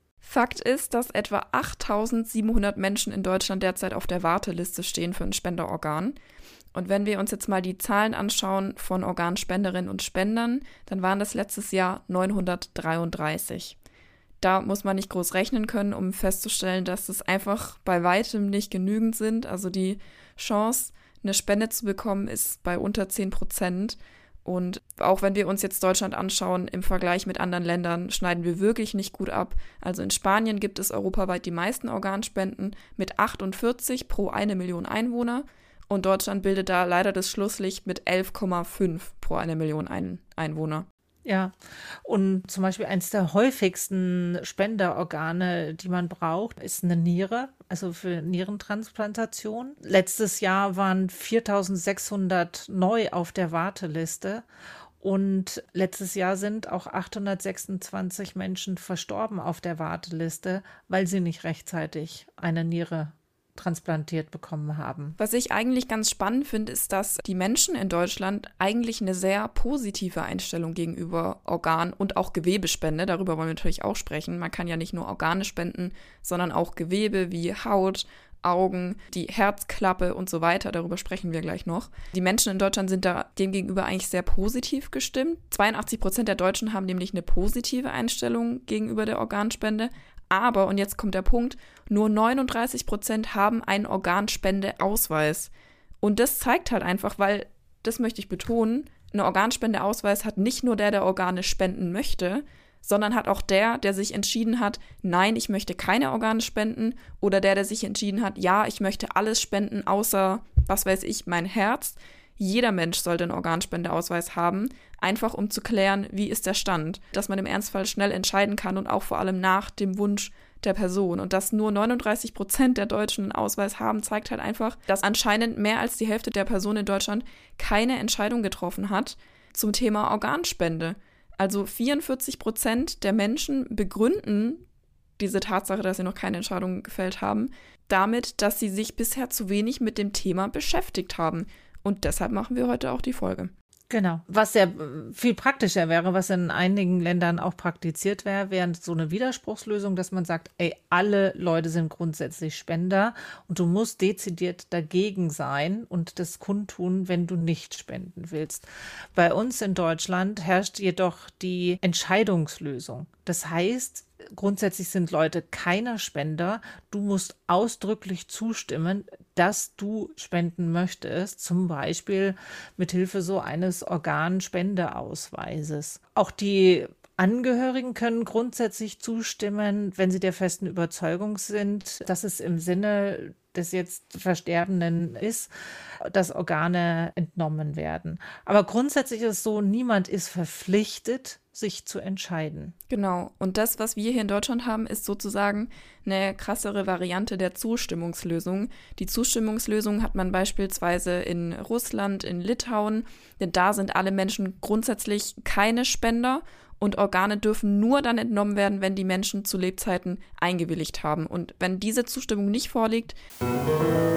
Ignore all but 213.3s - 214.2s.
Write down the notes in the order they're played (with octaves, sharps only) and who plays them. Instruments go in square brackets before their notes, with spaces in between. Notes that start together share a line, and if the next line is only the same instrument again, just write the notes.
[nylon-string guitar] B2
C#3
D#3
[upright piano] A2 [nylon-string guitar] E3
[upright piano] D#4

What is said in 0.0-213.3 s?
Fakt ist, dass etwa 8700 Menschen in Deutschland derzeit auf der Warteliste stehen für ein Spenderorgan. Und wenn wir uns jetzt mal die Zahlen anschauen von Organspenderinnen und Spendern, dann waren das letztes Jahr 933. Da muss man nicht groß rechnen können, um festzustellen, dass es einfach bei weitem nicht genügend sind. Also die Chance, eine Spende zu bekommen, ist bei unter 10 Prozent. Und auch wenn wir uns jetzt Deutschland anschauen, im Vergleich mit anderen Ländern schneiden wir wirklich nicht gut ab. Also in Spanien gibt es europaweit die meisten Organspenden mit 48 pro eine Million Einwohner. Und Deutschland bildet da leider das Schlusslicht mit 11,5 pro eine Million Ein Einwohner. Ja, und zum Beispiel eines der häufigsten Spenderorgane, die man braucht, ist eine Niere, also für Nierentransplantation. Letztes Jahr waren 4600 neu auf der Warteliste und letztes Jahr sind auch 826 Menschen verstorben auf der Warteliste, weil sie nicht rechtzeitig eine Niere transplantiert bekommen haben. Was ich eigentlich ganz spannend finde, ist, dass die Menschen in Deutschland eigentlich eine sehr positive Einstellung gegenüber Organ- und auch Gewebespende, darüber wollen wir natürlich auch sprechen. Man kann ja nicht nur Organe spenden, sondern auch Gewebe wie Haut, Augen, die Herzklappe und so weiter. Darüber sprechen wir gleich noch. Die Menschen in Deutschland sind da demgegenüber eigentlich sehr positiv gestimmt. 82 Prozent der Deutschen haben nämlich eine positive Einstellung gegenüber der Organspende. Aber, und jetzt kommt der Punkt, nur 39 Prozent haben einen Organspendeausweis. Und das zeigt halt einfach, weil, das möchte ich betonen, ein Organspendeausweis hat nicht nur der, der Organe spenden möchte, sondern hat auch der, der sich entschieden hat, nein, ich möchte keine Organe spenden, oder der, der sich entschieden hat, ja, ich möchte alles spenden, außer, was weiß ich, mein Herz. Jeder Mensch sollte einen Organspendeausweis haben, einfach um zu klären, wie ist der Stand, dass man im Ernstfall schnell entscheiden kann und auch vor allem nach dem Wunsch der Person. Und dass nur 39 Prozent der Deutschen einen Ausweis haben, zeigt halt einfach, dass anscheinend mehr als die Hälfte der Personen in Deutschland keine Entscheidung getroffen hat zum Thema Organspende. Also 44 Prozent der Menschen begründen diese Tatsache, dass sie noch keine Entscheidung gefällt haben, damit, dass sie sich bisher zu wenig mit dem Thema beschäftigt haben. Und deshalb machen wir heute auch die Folge. Genau. Was ja viel praktischer wäre, was in einigen Ländern auch praktiziert wäre, wäre so eine Widerspruchslösung, dass man sagt, ey, alle Leute sind grundsätzlich Spender und du musst dezidiert dagegen sein und das kundtun, wenn du nicht spenden willst. Bei uns in Deutschland herrscht jedoch die Entscheidungslösung. Das heißt, grundsätzlich sind Leute keiner Spender. Du musst ausdrücklich zustimmen, dass du spenden möchtest, zum Beispiel mit Hilfe so eines Organspendeausweises. Auch die Angehörigen können grundsätzlich zustimmen, wenn sie der festen Überzeugung sind, dass es im Sinne des jetzt Versterbenden ist, dass Organe entnommen werden. Aber grundsätzlich ist es so, niemand ist verpflichtet, sich zu entscheiden. Genau. Und das, was wir hier in Deutschland haben, ist sozusagen eine krassere Variante der Zustimmungslösung. Die Zustimmungslösung hat man beispielsweise in Russland, in Litauen, denn da sind alle Menschen grundsätzlich keine Spender und Organe dürfen nur dann entnommen werden, wenn die Menschen zu Lebzeiten eingewilligt haben. Und wenn diese Zustimmung nicht vorliegt,